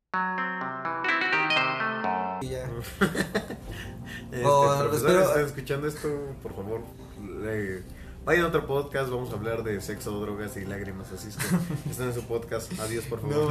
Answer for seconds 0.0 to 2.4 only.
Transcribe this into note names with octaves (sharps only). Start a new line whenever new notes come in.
F#3
C4
C3
E3
F#4
C4 E4
F#4
D#3 G4
D#5
C3 C5
A3
F#2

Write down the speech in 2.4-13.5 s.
y ya. Este, Oh, profesores, espero- están escuchando esto, por favor, le- vayan a otro podcast, vamos a hablar de sexo, drogas y lágrimas, así es que están en su podcast, adiós por favor.